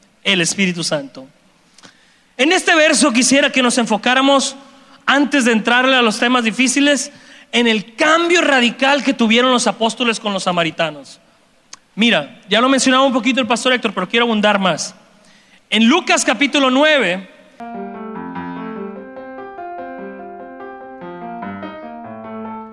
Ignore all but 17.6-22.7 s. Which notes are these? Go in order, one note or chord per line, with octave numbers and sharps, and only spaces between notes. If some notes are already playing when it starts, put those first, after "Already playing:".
Already playing: A#3
G3
A3
F2
F2
A3
G3
C4
C4
G4
F4
C4
G3
F4
C4
G4
C4
F3
A#3
G2
D#4
A#3
A2
A3
A4